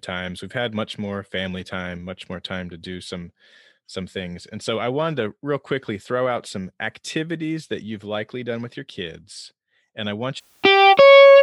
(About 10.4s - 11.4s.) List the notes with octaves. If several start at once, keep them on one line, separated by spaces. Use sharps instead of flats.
G4
C#5